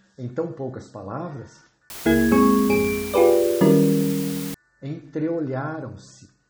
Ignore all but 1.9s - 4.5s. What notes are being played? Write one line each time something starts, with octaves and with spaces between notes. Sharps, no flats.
C#2 A#3 E4 G#4 G#6
F#2 G#3 C4 G#4 C#6
G#1 F2 G#4 D7
F4 G4 G#4 B4 D5
D#3 F#3 G3 C#4 E4 A#4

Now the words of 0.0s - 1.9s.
em tão poucas palavras,